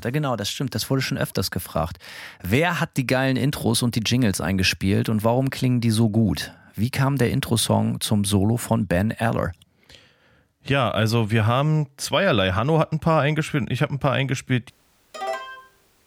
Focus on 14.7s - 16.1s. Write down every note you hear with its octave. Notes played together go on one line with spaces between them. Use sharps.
D#5
G4
E5
C5